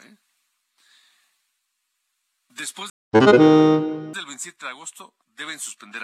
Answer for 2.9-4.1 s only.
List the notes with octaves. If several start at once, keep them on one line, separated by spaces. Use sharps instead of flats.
A2
C3
G#3
B2
D#3